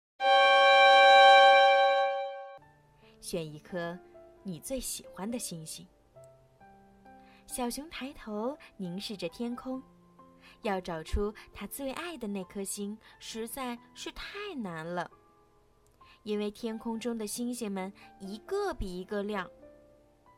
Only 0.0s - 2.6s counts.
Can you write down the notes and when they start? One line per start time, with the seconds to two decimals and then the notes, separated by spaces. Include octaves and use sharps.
0.23 C#5 G5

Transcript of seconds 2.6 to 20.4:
：“选一颗你最喜欢的星星。”小熊抬头凝视着天空，要找出他最爱的那颗星，实在是太难了，因为天空中的星星们一个比一个亮。